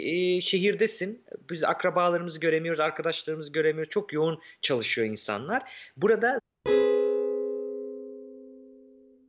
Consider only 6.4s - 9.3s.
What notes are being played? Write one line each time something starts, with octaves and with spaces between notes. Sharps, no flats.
C4 G#4 B4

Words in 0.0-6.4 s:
e, şehirdesin biz akrabalarımızı göremiyoruz arkadaşlarımızı göremiyoruz çok yoğun çalışıyor insanlar. Burada